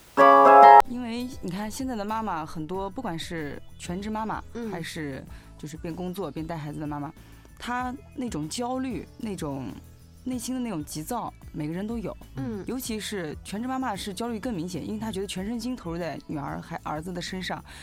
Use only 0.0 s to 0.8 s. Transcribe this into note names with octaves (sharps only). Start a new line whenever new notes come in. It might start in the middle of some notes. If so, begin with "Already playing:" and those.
C#3 C#5 B5 D6
C5 E5 F5 G#5
G#5 A#5 C6